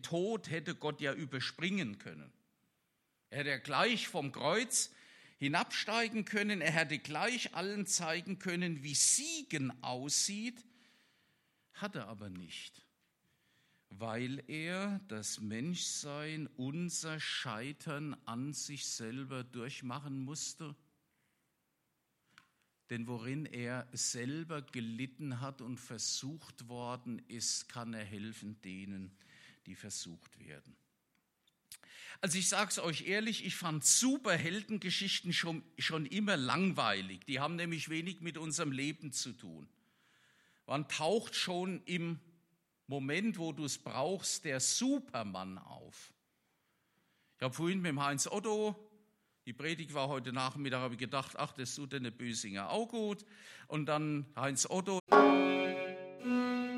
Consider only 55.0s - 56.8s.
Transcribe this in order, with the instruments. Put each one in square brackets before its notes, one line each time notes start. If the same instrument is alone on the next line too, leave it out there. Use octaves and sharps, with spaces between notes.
[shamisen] C#3 C#4 D5 [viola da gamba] F#3
[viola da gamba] B3